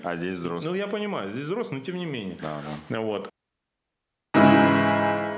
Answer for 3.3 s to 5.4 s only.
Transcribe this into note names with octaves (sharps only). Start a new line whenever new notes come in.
G#2 C#3 E3 E4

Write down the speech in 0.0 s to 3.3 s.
А здесь взрослый. Ну, я понимаю, здесь взрослый, но тем не менее. Да, Вот.